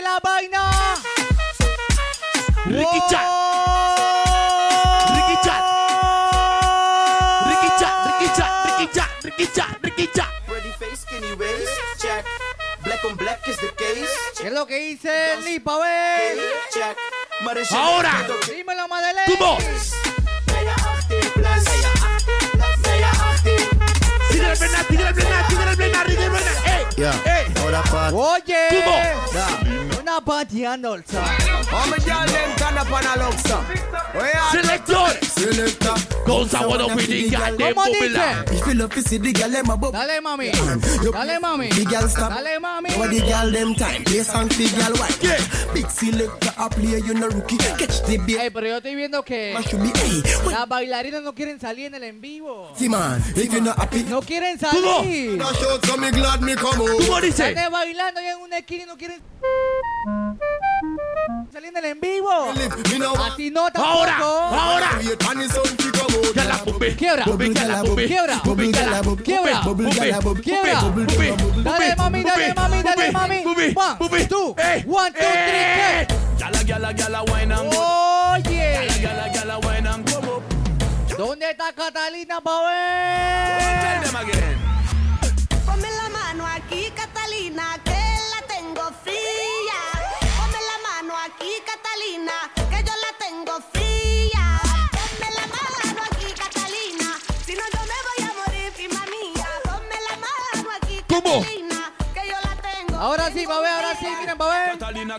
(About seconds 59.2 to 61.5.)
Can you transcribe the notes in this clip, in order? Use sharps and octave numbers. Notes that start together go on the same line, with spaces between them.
C5
A#5
G#3
D5
G5
D#4
D5
D#5
A#3